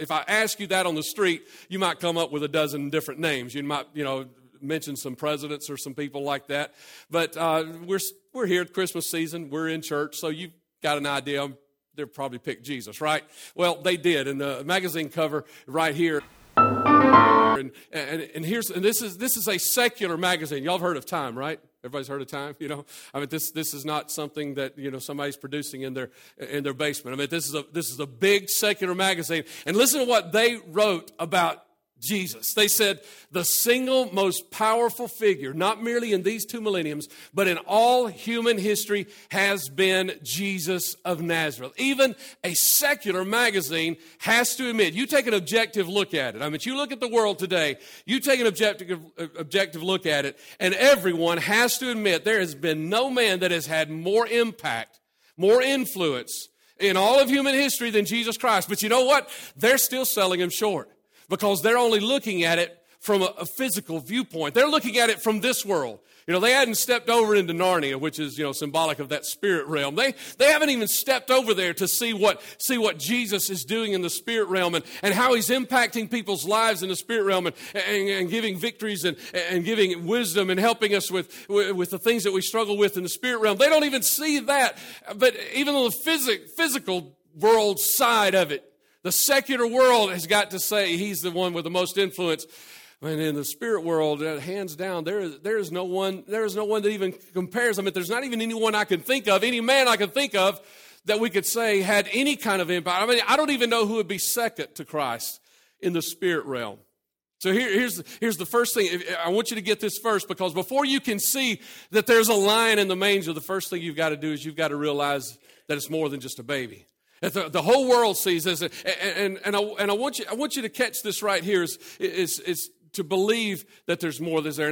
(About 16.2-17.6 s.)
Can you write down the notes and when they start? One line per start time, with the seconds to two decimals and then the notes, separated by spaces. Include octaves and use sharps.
16.57 E6
16.86 D4 D6
17.00 C4
17.13 A2 A3 C6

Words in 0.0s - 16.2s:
if I ask you that on the street, you might come up with a dozen different names. You might, you know, mention some presidents or some people like that. But, uh, we're, we're here at Christmas season. We're in church. So you've got an idea they'll probably pick Jesus, right? Well, they did in the magazine cover right here.